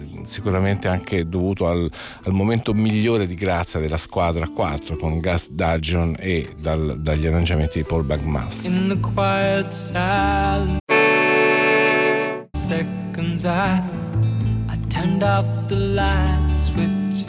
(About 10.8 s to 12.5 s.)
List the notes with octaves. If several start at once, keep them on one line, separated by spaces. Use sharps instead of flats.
B2 D3 F#3 A3